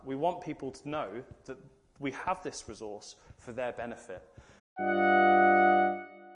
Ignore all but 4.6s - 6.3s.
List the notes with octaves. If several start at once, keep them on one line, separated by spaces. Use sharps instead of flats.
G2 F4 D5 D#5 F#5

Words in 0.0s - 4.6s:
We want people to know that we have this resource for their benefit.